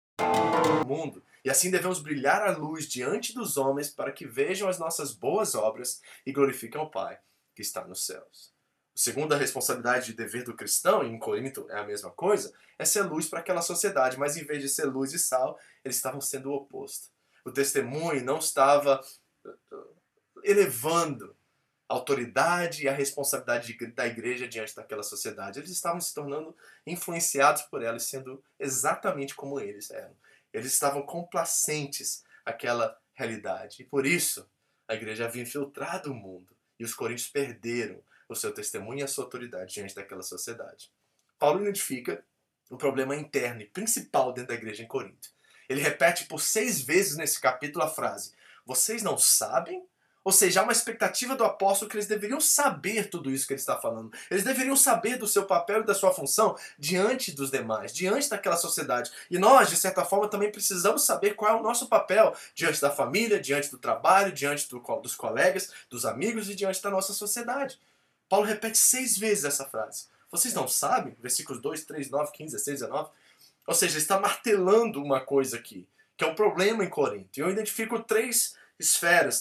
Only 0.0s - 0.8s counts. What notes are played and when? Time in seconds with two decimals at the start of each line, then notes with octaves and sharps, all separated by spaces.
0.19 E2 C3 F3 G#3 A4 F5 G5
0.34 D#2 E3
0.53 G3 A3 D4 F4 G4 A#4 B4
0.64 D3 D#3